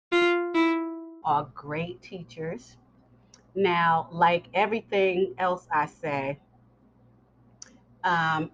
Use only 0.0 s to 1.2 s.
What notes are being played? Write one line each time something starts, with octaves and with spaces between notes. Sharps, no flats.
F4
E4